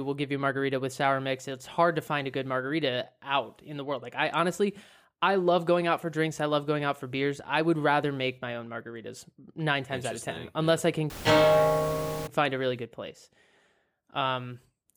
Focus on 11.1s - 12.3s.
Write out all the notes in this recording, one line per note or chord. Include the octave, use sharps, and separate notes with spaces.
C3 D#3 C#4 D#4 E5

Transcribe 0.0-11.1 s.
will give you margarita with sour mix. It's hard to find a good margarita out in the world. Like I honestly, I love going out for drinks. I love going out for beers. I would rather make my own margaritas nine times out of ten, unless I can